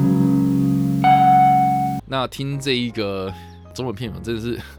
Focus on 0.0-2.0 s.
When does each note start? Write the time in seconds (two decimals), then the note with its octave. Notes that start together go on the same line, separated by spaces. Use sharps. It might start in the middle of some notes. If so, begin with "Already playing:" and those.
Already playing: C#2 C#3 F#3
1.04 F#5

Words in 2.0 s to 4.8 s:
那听这一个中文片名，真的是